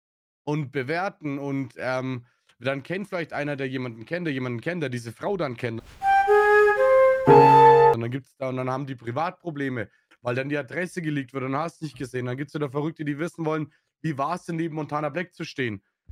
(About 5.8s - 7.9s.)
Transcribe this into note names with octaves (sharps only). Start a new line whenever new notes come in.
G5
G#4
C5
C#3 A#4 G#5 A5